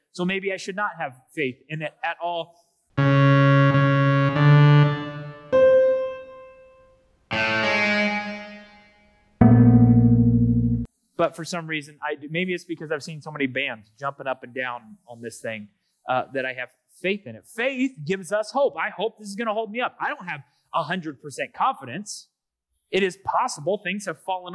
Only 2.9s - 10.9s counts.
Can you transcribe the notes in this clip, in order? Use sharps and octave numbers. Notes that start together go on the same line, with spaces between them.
C#3
C#3
D3
C5
A2
G#3
A#1 A#2 A3 B3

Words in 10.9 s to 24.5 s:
But for some reason, I maybe it's because I've seen so many bands jumping up and down on this thing uh, that I have faith in it. Faith gives us hope. I hope this is going to hold me up. I don't have 100% confidence. It is possible. Things have fallen